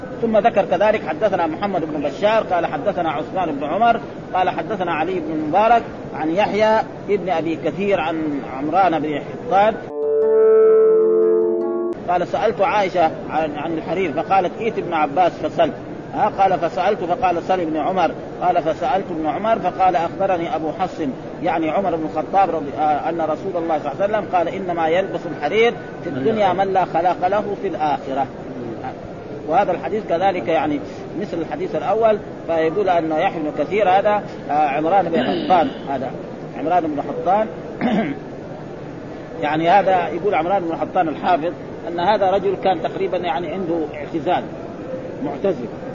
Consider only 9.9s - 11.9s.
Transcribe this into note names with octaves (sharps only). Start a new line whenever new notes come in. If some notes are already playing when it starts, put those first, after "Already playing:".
Already playing: D3
G2
A3
G2
F3
F3
A3
E4
A#2
C#4